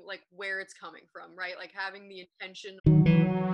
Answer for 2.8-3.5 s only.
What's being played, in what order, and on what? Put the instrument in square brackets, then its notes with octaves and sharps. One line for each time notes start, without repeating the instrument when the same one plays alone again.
[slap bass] D#3 [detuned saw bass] F#3
[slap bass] E3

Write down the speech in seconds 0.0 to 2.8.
like where it's coming from, right? Like having the intention